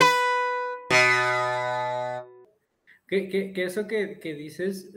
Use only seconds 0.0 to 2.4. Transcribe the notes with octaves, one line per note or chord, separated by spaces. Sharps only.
B4
B2